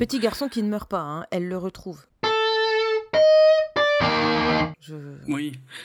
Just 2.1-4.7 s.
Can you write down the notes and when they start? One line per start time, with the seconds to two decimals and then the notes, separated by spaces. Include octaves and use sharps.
2.24 A4
3.15 D#5
3.77 D5
4.00 D#2 A#3